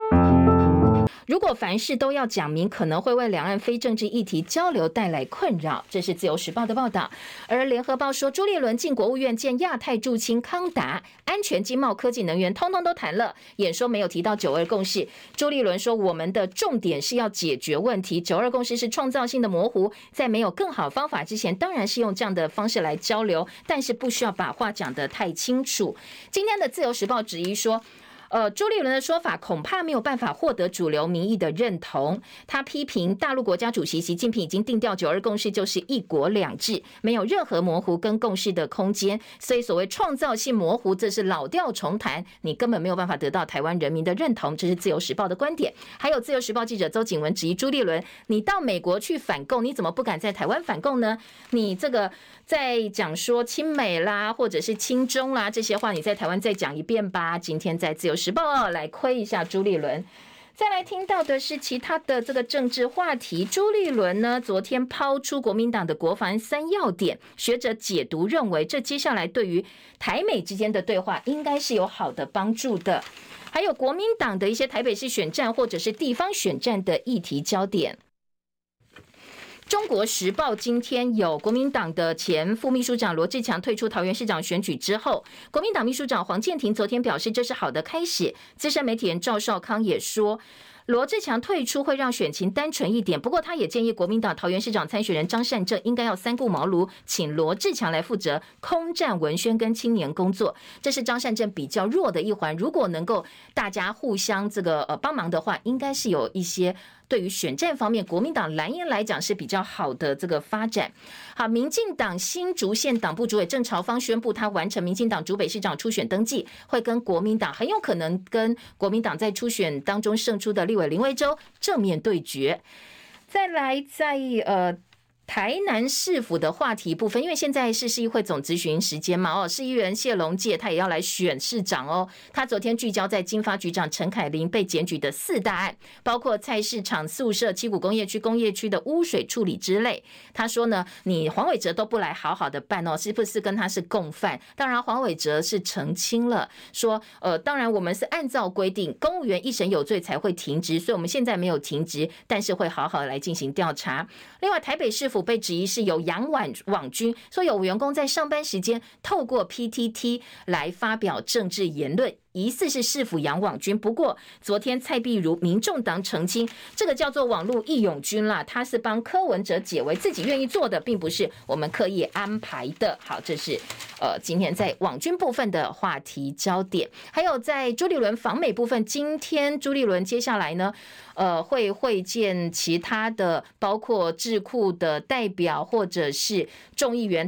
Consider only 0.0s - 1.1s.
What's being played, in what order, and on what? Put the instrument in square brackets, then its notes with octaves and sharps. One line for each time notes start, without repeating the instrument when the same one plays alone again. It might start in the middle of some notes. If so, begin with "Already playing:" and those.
Already playing: [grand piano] A4
F2
C3
F2 A4
D#3
A2 A4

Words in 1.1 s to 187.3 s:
如果凡事都要讲明，可能会为两岸非政治议题交流带来困扰。这是自由时报的报道。而联合报说，朱立伦进国务院见亚太驻青康达，安全、经贸、科技、能源，通通都谈了。演说没有提到九二共识。朱立伦说：“我们的重点是要解决问题，九二共识是创造性的模糊，在没有更好方法之前。”当然是用这样的方式来交流，但是不需要把话讲得太清楚。今天的自由时报质疑说。呃，朱立伦的说法恐怕没有办法获得主流民意的认同。他批评大陆国家主席习近平已经定调九二共识就是一国两制，没有任何模糊跟共识的空间。所以所谓创造性模糊，这是老调重弹，你根本没有办法得到台湾人民的认同。这是自由时报的观点。还有自由时报记者邹景文质疑朱立伦：你到美国去反共，你怎么不敢在台湾反共呢？你这个在讲说亲美啦，或者是亲中啦这些话，你在台湾再讲一遍吧。今天在自由。时报来窥一下朱立伦，再来听到的是其他的这个政治话题。朱立伦呢，昨天抛出国民党的国防三要点，学者解读认为，这接下来对于台美之间的对话应该是有好的帮助的。还有国民党的一些台北市选战或者是地方选战的议题焦点。中国时报今天有国民党的前副秘书长罗志强退出桃园市长选举之后，国民党秘书长黄建庭昨天表示，这是好的开始。资深媒体人赵少康也说，罗志强退出会让选情单纯一点。不过，他也建议国民党桃园市长参选人张善政应该要三顾茅庐，请罗志强来负责空战文宣跟青年工作。这是张善政比较弱的一环，如果能够大家互相这个呃帮忙的话，应该是有一些。对于选战方面，国民党蓝营来讲是比较好的这个发展。好，民进党新竹县党部主委郑朝方宣布，他完成民进党竹北市长初选登记，会跟国民党很有可能跟国民党在初选当中胜出的立委林维洲正面对决。再来，在呃。台南市府的话题部分，因为现在是市议会总咨询时间嘛，哦，市议员谢龙介他也要来选市长哦。他昨天聚焦在金发局长陈凯琳被检举的四大案，包括菜市场宿舍、七股工业区工业区的污水处理之类。他说呢，你黄伟哲都不来好好的办哦，是不是跟他是共犯？当然，黄伟哲是澄清了，说呃，当然我们是按照规定，公务员一审有罪才会停职，所以我们现在没有停职，但是会好好来进行调查。另外，台北市府。被质疑是有养网网军，说有员工在上班时间透过 PTT 来发表政治言论。疑似是市府养网军，不过昨天蔡壁如民众党澄清，这个叫做网络义勇军啦，他是帮柯文哲解围，自己愿意做的，并不是我们刻意安排的。好，这是呃今天在网军部分的话题焦点，还有在朱立伦访美部分，今天朱立伦接下来呢，呃会会见其他的包括智库的代表或者是众议员。